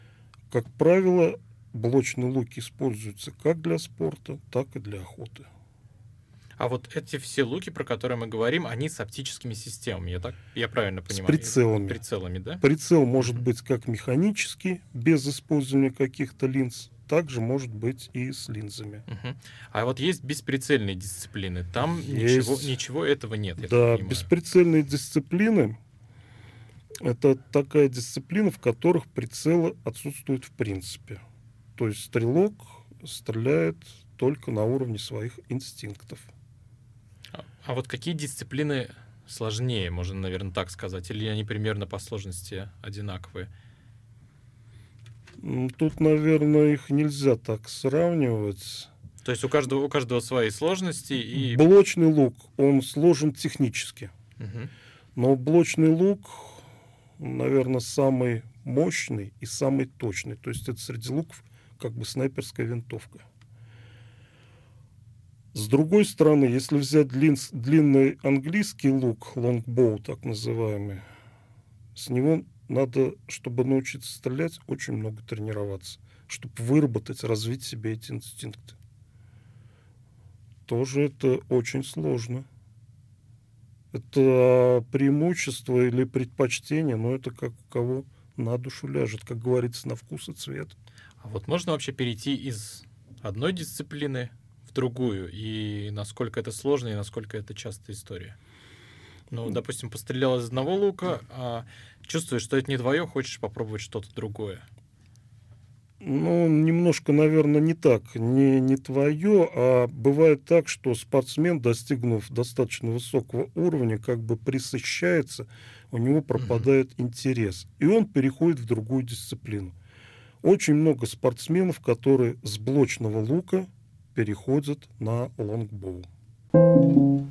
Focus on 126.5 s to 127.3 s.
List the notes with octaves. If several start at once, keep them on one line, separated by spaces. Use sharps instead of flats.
E3 C5
C#3
C#3